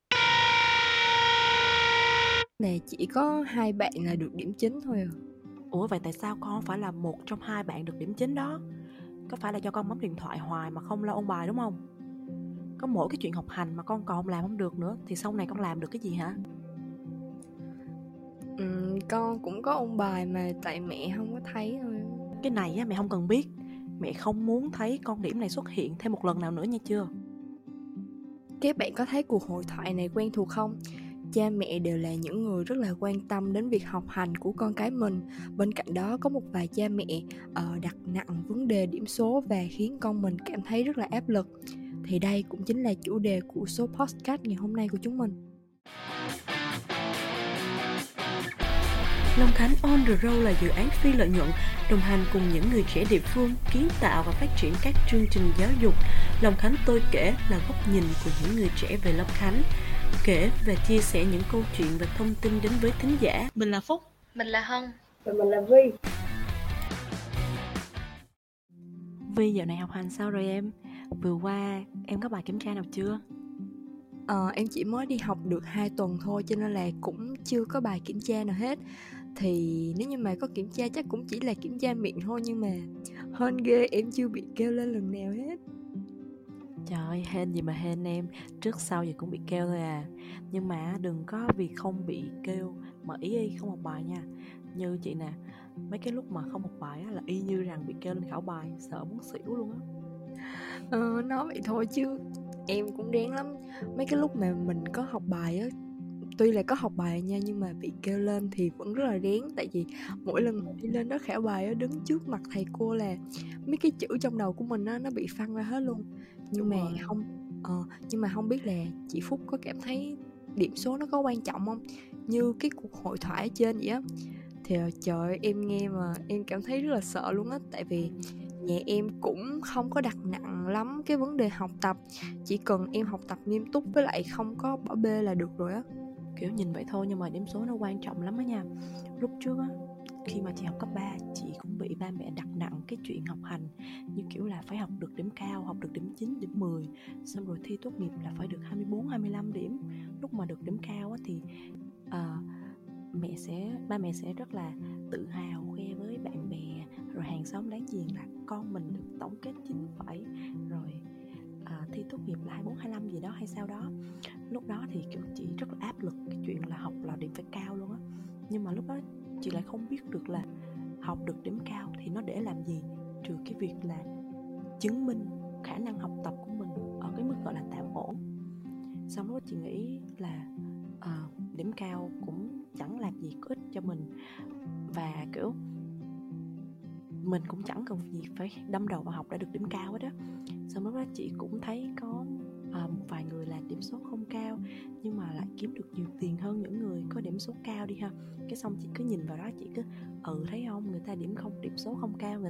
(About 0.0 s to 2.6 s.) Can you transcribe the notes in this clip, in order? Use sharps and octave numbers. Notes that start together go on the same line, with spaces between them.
A#4 B4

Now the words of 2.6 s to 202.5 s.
này chỉ có hai bạn là được điểm chính thôi à Ủa vậy tại sao con phải là một trong hai bạn được điểm chính đó? Có phải là do con bấm điện thoại hoài mà không lo ôn bài đúng không? Có mỗi cái chuyện học hành mà con còn làm không được nữa Thì sau này con làm được cái gì hả? Ừ, Con cũng có ôn bài mà tại mẹ không có thấy thôi. Cái này á, mẹ không cần biết. Mẹ không muốn thấy con điểm này xuất hiện thêm một lần nào nữa nha chưa? Các bạn có thấy cuộc hội thoại này quen thuộc không? cha mẹ đều là những người rất là quan tâm đến việc học hành của con cái mình. Bên cạnh đó có một vài cha mẹ uh, đặt nặng vấn đề điểm số và khiến con mình cảm thấy rất là áp lực. Thì đây cũng chính là chủ đề của số podcast ngày hôm nay của chúng mình Long Khánh On The Road là dự án phi lợi nhuận đồng hành cùng những người trẻ địa phương kiến tạo và phát triển các chương trình giáo dục. Long Khánh tôi kể là góc nhìn của những người trẻ về Long Khánh kể và chia sẻ những câu chuyện và thông tin đến với thính giả. Mình là Phúc. Mình là Hân. Và mình là Vi. Vi dạo này học hành sao rồi em? Vừa qua em có bài kiểm tra nào chưa? Ờ, em chỉ mới đi học được 2 tuần thôi cho nên là cũng chưa có bài kiểm tra nào hết. Thì nếu như mà có kiểm tra chắc cũng chỉ là kiểm tra miệng thôi nhưng mà hơn ghê em chưa bị kêu lên lần nào hết. Trời ơi, hên gì mà hên em. Trước sau gì cũng bị kêu thôi à. Nhưng mà đừng có vì không bị kêu Mà ý y không học bài nha. Như chị nè Mấy cái lúc mà không học bài á, là y như rằng bị kêu lên khảo bài Sợ muốn xỉu luôn á. Ờ, nói vậy thôi chứ Em cũng đáng lắm. Mấy cái lúc mà mình có học bài á tuy là có học bài nha nhưng mà bị kêu lên thì vẫn rất là rén. Tại vì mỗi lần đi lên đó khảo bài á đứng trước mặt thầy cô là mấy cái chữ trong đầu của mình á nó bị phăng ra hết luôn. Nhưng mà không uh, nhưng mà không biết là chị phúc có cảm thấy điểm số nó có quan trọng không? Như cái cuộc hội thoại ở trên vậy á thì ờ, trời ơi, em nghe mà em cảm thấy rất là sợ luôn á. Tại vì nhà em cũng không có đặt nặng lắm cái vấn đề học tập chỉ cần em học tập nghiêm túc với lại không có bỏ bê là được rồi á. Kiểu nhìn vậy thôi nhưng mà điểm số nó quan trọng lắm á nha. Lúc trước á khi mà chị học cấp 3 chị cũng bị ba mẹ đặt nặng cái chuyện học hành như kiểu là phải học được điểm cao, học được điểm 9, điểm 10 xong rồi thi tốt nghiệp là phải được 24, 25 điểm. Lúc mà được điểm cao á thì uh, mẹ sẽ ba mẹ sẽ rất là tự hào khoe rồi hàng xóm đáng giềng là con mình được tổng kết 9 phẩy rồi à, thi tốt nghiệp là 24 25 gì đó hay sao đó. Lúc đó thì kiểu chị rất là áp lực cái chuyện là học là điểm phải cao luôn á. Nhưng mà lúc đó chị lại không biết được là học được điểm cao thì nó để làm gì trừ cái việc là chứng minh khả năng học tập của mình ở cái mức gọi là tạm ổn. Xong đó chị nghĩ là à, điểm cao cũng chẳng làm gì có ích cho mình. Và kiểu mình cũng chẳng cần gì phải đâm đầu vào học để được điểm cao hết đó xong lúc đó chị cũng thấy có à, một vài người là điểm số không cao nhưng mà lại kiếm được nhiều tiền hơn những người có điểm số cao đi ha. Cái xong chị cứ nhìn vào đó chị cứ ừ thấy không? Người ta điểm không điểm số không cao người